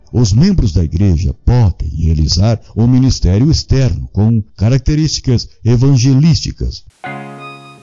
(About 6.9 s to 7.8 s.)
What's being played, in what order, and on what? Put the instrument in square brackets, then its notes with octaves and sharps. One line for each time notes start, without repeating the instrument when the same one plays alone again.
[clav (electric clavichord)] C#3 C#4 F4 [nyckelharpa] G#3 [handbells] F#5 F#6 C7
[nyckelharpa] D#6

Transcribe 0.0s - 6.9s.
Os membros da igreja podem realizar o ministério externo com características evangelísticas.